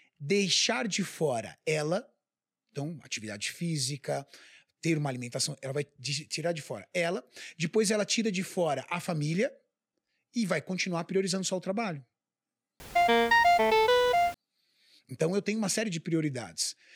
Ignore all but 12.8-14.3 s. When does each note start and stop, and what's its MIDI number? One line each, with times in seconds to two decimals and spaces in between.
12.96 13.03 77
13.08 13.26 58
13.31 13.43 82
13.44 13.55 77
13.59 13.69 57
13.71 13.86 69
13.88 14.09 71
14.13 14.27 77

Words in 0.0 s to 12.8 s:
deixar de fora ela, então, atividade física, ter uma alimentação, ela vai tirar de fora ela, depois ela tira de fora a família e vai continuar priorizando só o trabalho.